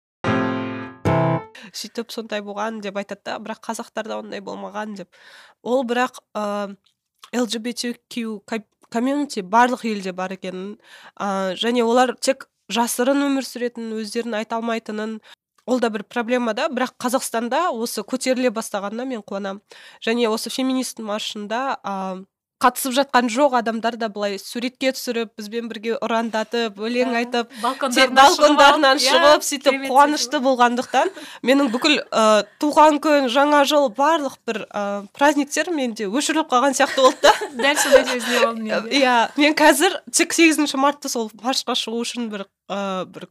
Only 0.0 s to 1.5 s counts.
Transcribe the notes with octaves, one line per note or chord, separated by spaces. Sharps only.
A2 C3 F3
C3 E3 A4